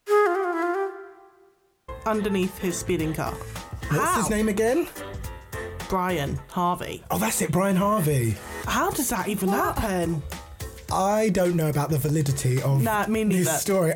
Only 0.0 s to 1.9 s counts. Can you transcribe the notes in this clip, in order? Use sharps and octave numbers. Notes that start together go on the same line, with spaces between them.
G#4
F4
G4
F4
E4
F4
G4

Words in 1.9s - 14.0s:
underneath his speeding car. What's How? his name again? Brian Harvey. Oh, that's it, Brian Harvey. How does that even happen? I don't know about the validity of Nah, me his story.